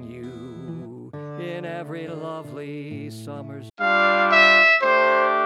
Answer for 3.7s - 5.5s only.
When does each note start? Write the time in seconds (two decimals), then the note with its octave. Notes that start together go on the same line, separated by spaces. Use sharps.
3.80 G3 D4 F4 F5
4.30 E5
4.80 A3 D4 G4 C5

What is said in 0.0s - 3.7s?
you in every lovely summer's